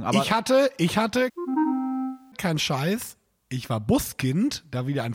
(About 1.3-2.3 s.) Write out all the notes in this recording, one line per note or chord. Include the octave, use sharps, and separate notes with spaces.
F4
C4
D#4
C4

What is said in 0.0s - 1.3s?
Aber ich hatte, ich hatte,